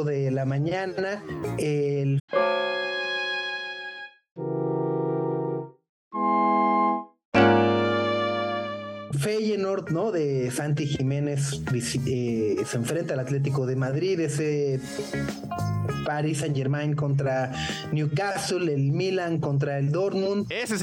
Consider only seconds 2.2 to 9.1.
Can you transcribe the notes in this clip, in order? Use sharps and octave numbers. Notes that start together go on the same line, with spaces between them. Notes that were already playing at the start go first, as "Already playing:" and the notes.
F#4 C5 C#5 G#5 D6
C#3 E3 F#4 G4 A#4
G#3 B3 E4 G#5 C6
G#2 A#3 C#4 F4 D5 F#5 D7 E7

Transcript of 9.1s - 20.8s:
Feyenoord, ¿no? De Santi Jiménez eh, se enfrenta al Atlético de Madrid, ese Paris Saint Germain contra Newcastle, el Milan contra el Dortmund. Ese es